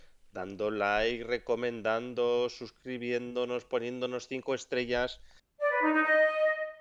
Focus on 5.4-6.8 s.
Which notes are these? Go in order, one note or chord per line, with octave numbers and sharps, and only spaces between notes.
D5
B4
D#4
D#4
D#5